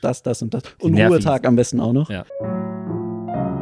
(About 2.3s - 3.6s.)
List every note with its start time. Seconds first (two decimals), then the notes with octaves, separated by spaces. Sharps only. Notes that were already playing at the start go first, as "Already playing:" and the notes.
Already playing: C#5
2.40 A2 F#3
2.87 A2 F3
3.28 F5
3.34 C#2 C3 F#3 D#5